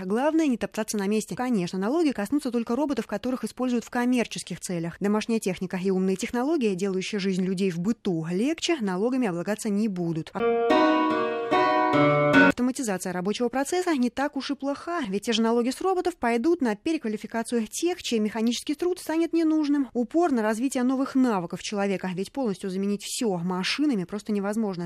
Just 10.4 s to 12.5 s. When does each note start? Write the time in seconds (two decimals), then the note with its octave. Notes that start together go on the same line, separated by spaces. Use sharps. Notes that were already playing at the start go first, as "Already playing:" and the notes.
Already playing: A#3
10.70 D#4 F#4 B4
11.10 A#3
11.51 D#4 F#4 B4
11.93 D3
12.33 F#3 A#3 C#4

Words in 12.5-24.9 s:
Автоматизация рабочего процесса не так уж и плоха, ведь те же налоги с роботов пойдут на переквалификацию тех, чей механический труд станет ненужным. Упор на развитие новых навыков человека, ведь полностью заменить все машинами просто невозможно.